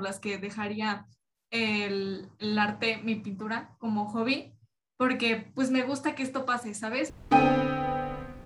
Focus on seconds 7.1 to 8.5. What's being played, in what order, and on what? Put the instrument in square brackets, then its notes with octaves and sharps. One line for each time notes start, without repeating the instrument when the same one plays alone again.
[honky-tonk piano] D3 B3 C4 G5 D#7